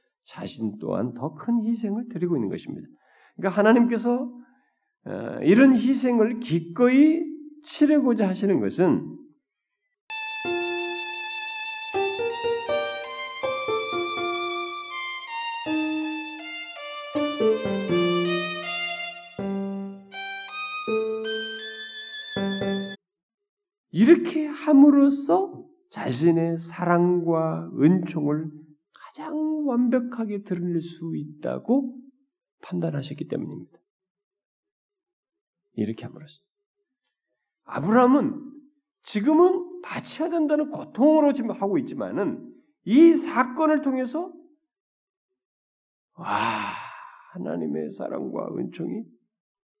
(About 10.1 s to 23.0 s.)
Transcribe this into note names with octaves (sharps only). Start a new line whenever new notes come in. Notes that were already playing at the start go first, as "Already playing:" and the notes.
Already playing: A5
F4
G4 A5
A#4
A#5
A#4
D5 G5
C6
C5 D6
A4
F4
F4
C6
A#5
D#4 A5
A5
F5
D5
D4 D5
A3
C5
G3
F3 D5
D#5
F5
G3
G5
D#6
A3
G6
A6
G3
G3